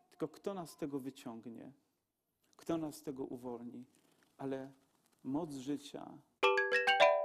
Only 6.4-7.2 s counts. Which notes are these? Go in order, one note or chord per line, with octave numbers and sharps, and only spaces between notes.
G4 B4 A5 D6 E7
G#6
B4 G#6 A#6 E7
G5 G6 C#7 F7 F#7
D5 E5 F#5 B5 D7 D#7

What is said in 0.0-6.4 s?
Tylko kto nas z tego wyciągnie? Kto nas z tego uwolni? Ale moc życia,